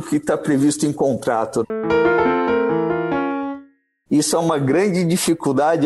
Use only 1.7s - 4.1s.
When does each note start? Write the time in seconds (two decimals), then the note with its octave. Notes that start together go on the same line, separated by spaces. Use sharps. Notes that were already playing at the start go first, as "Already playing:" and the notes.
Already playing: A3
1.83 E3
1.90 A#4
2.05 F4
2.18 A4
2.25 C4
2.47 A3 A#4
2.69 E3
2.90 F4
3.12 C#4